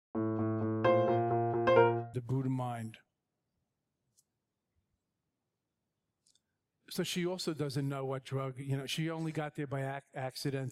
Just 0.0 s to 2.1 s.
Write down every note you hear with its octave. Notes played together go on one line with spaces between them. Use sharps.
A2
A2
A2
A#2 C5
A#2
A#2
A#2
C5
A#2 A#4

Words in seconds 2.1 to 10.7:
the Buddha mind. So she also doesn't know what drug, you know, she only got there by ac- accident